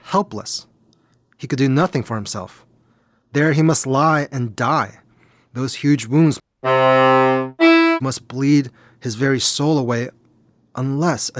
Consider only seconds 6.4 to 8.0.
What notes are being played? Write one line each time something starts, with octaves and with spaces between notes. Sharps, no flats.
C3
E4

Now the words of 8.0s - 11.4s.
must bleed his very soul away unless a